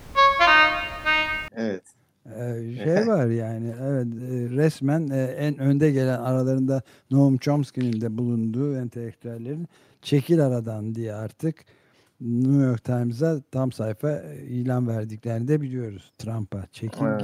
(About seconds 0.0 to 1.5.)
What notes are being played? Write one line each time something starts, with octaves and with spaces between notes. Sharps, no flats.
C#5
F4
D#4
D#4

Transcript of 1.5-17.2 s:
Evet. Ee, şey var yani evet e, resmen e, en önde gelen aralarında Noam Chomsky'nin de bulunduğu entelektüellerin çekil aradan diye artık New York Times'a tam sayfa e, ilan verdiklerini de biliyoruz Trump'a çekil evet.